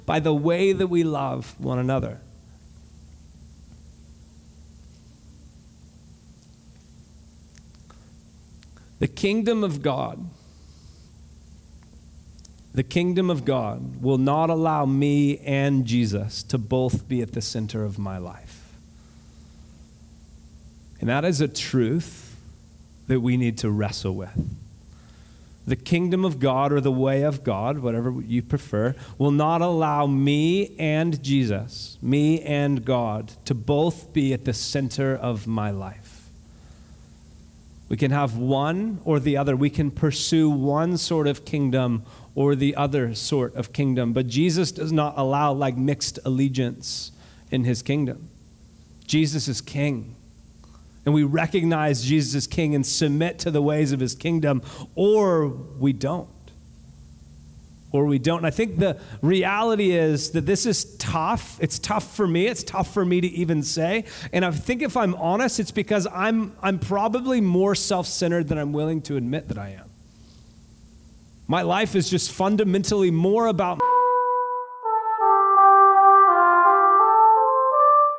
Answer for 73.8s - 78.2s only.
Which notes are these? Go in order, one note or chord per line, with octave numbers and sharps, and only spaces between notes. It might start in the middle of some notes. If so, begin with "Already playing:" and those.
Already playing: B4
A4
G4
G4
G4
F4
G4
A4
C5
D5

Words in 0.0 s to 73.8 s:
by the way that we love one another. The kingdom of God the kingdom of God will not allow me and Jesus to both be at the center of my life. And that is a truth that we need to wrestle with. The kingdom of God or the way of God, whatever you prefer, will not allow me and Jesus, me and God, to both be at the center of my life. We can have one or the other. We can pursue one sort of kingdom or the other sort of kingdom. But Jesus does not allow like mixed allegiance in his kingdom. Jesus is king. And we recognize Jesus as king and submit to the ways of his kingdom, or we don't or we don't. And I think the reality is that this is tough. It's tough for me. It's tough for me to even say. And I think if I'm honest, it's because I'm, I'm probably more self centered than I'm willing to admit that I am. My life is just fundamentally more about